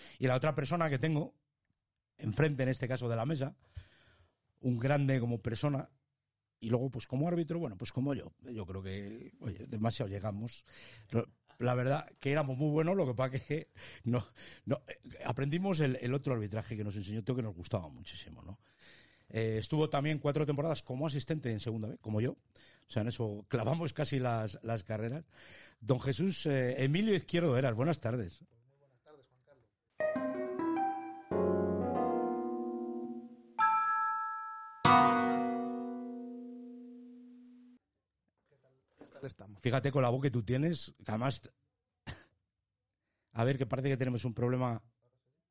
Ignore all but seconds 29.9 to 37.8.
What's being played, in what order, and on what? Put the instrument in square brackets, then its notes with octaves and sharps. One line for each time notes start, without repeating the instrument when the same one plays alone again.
[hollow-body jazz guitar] D#5
C4
F#4
E4
G5
[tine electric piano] F#2 F3 F#3 G#3 A3
B3 C#4
A#3 B3 D#4 F4
[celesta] A5 E6 G#6
[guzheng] A#3 B3 F#4 A#4